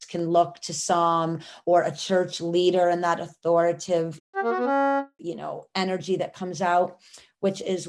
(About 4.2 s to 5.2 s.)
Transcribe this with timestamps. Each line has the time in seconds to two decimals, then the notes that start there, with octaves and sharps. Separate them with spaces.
4.36 G4
4.43 A#3
4.51 F#4
4.58 B3
4.65 C#4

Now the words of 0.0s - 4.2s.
can look to some or a church leader and that authoritative